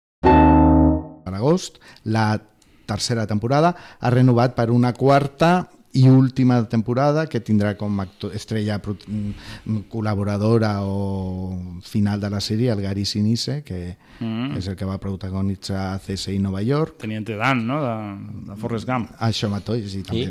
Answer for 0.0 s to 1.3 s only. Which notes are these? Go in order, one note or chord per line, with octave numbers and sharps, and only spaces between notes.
D#2 C4 D#4 F#4 D#5 A5